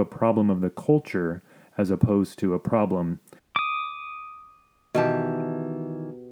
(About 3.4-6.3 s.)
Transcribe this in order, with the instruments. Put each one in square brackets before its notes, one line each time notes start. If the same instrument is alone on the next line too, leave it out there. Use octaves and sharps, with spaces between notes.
[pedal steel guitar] D6 D#6
[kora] B2 G4 [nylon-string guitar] D#3 E3 A5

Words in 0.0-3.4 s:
a problem of the culture as opposed to a problem